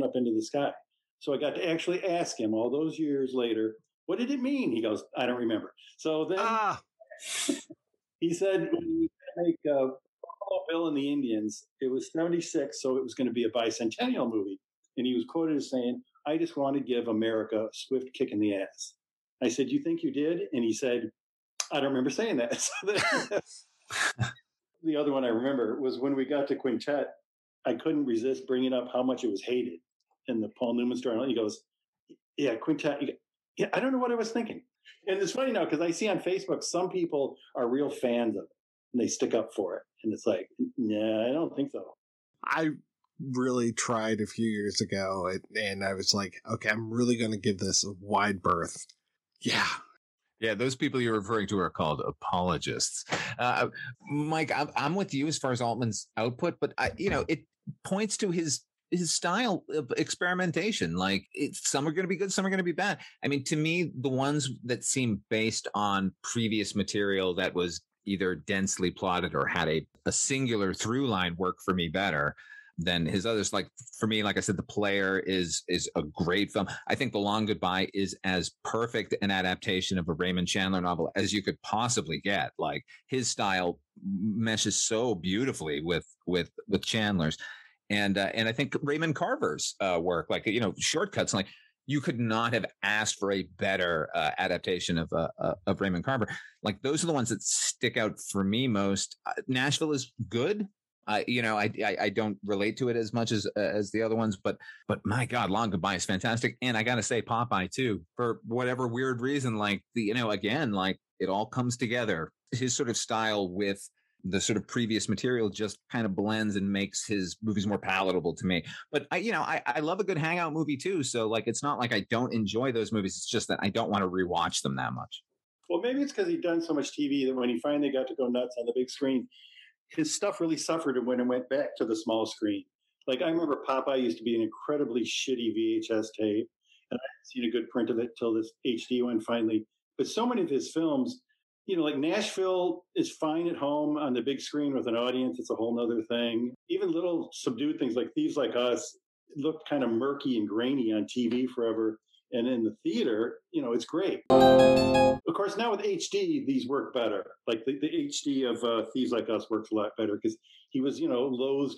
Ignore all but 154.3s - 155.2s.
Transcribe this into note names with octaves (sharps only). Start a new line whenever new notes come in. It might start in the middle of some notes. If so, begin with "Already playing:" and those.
Already playing: C3 F3 A3 C4
G5
G#5
A5
G#5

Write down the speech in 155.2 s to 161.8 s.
Of course, now with HD, these work better. Like the, the HD of uh, Thieves Like Us works a lot better because he was, you know, loath